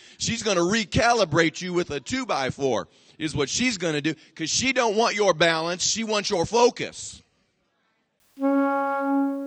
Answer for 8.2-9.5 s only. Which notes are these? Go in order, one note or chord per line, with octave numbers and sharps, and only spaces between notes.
C#4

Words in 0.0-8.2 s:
She's going to recalibrate you with a two by four is what she's going to do because she don't want your balance. She wants your focus.